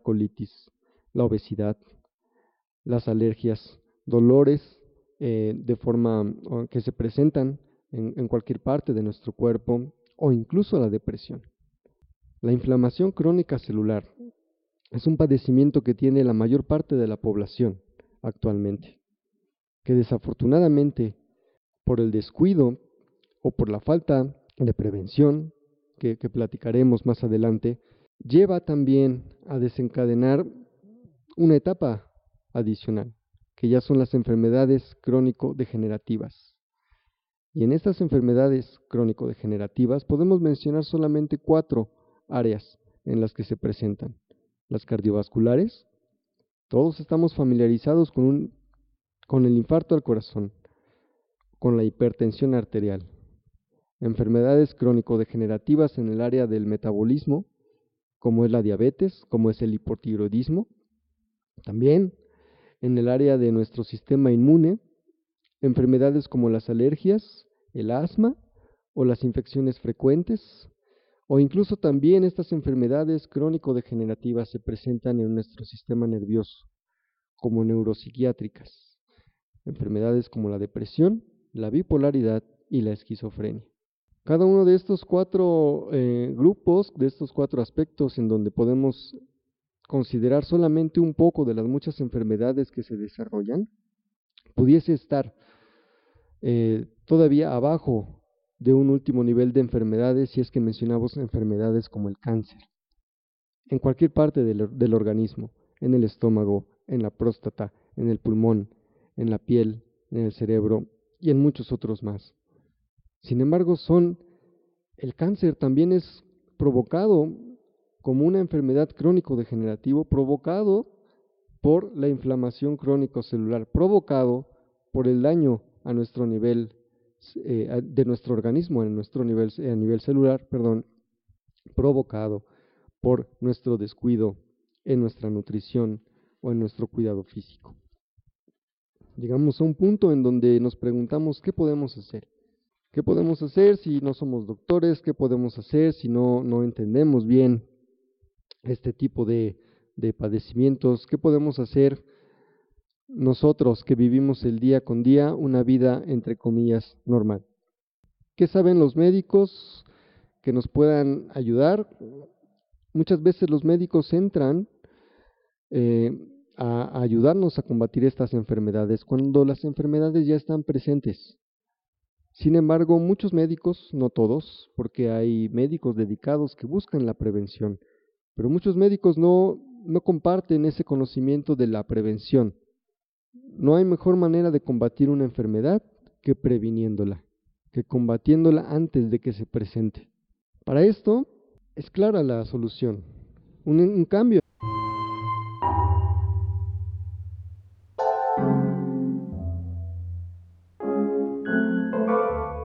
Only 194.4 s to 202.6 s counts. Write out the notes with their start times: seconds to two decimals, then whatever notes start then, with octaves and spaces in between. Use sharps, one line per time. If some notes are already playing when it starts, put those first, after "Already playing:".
194.63 A2 C6
195.62 E2 G2
197.98 A4 C5 E5 F#5 G5 A5
198.37 C#3 F#3 G#3 C4
199.32 F2
200.80 G#3 C#4 F4 G#4
201.45 F#3 A3 C4 F#6 G#6
201.93 A3 B4 C5
202.08 A4 B4 F5 C#6 D6
202.30 D2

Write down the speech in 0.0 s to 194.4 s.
colitis, la obesidad, las alergias, dolores eh, de forma que se presentan en cualquier parte de nuestro cuerpo o incluso la depresión. La inflamación crónica celular es un padecimiento que tiene la mayor parte de la población actualmente, que desafortunadamente por el descuido o por la falta de prevención, que, platicaremos más adelante, lleva también a desencadenar una etapa adicional, que ya son las enfermedades crónico-degenerativas. Y en estas enfermedades crónico-degenerativas podemos mencionar solamente cuatro áreas en las que se presentan las cardiovasculares. Todos estamos familiarizados con, un, con el infarto al corazón, con la hipertensión arterial, enfermedades crónico-degenerativas en el área del metabolismo, como es la diabetes, como es el hipotiroidismo, también en el área de nuestro sistema inmune, enfermedades como las alergias, el asma o las infecciones frecuentes, o incluso también estas enfermedades crónico-degenerativas se presentan en nuestro sistema nervioso, como neuropsiquiátricas, enfermedades como la depresión, la bipolaridad y la esquizofrenia. Cada uno de estos cuatro eh, grupos, de estos cuatro aspectos en donde podemos considerar solamente un poco de las muchas enfermedades que se desarrollan, pudiese estar eh, todavía abajo de un último nivel de enfermedades si es que mencionamos enfermedades como el cáncer. En cualquier parte del, organismo, en el estómago, en la próstata, en el pulmón, en la piel, en el cerebro y en muchos otros más. Sin embargo, son el cáncer también es provocado como una enfermedad crónico-degenerativo provocado por la inflamación crónico-celular, provocado por el daño a nuestro nivel eh, de nuestro organismo en nuestro nivel, a nivel celular, perdón, provocado por nuestro descuido en nuestra nutrición o en nuestro cuidado físico. Llegamos a un punto en donde nos preguntamos qué podemos hacer. ¿Qué podemos hacer si no somos doctores? ¿Qué podemos hacer si no, no entendemos bien este tipo de, de padecimientos? ¿Qué podemos hacer nosotros que vivimos el día con día una vida entre comillas normal. ¿Qué saben los médicos que nos puedan ayudar? Muchas veces los médicos entran eh, a, ayudarnos a combatir estas enfermedades cuando las enfermedades ya están presentes. Sin embargo, muchos médicos, no todos, porque hay médicos dedicados que buscan la prevención, pero muchos médicos no, no comparten ese conocimiento de la prevención. No hay mejor manera de combatir una enfermedad que previniéndola, que combatiéndola antes de que se presente. Para esto es clara la solución, un, cambio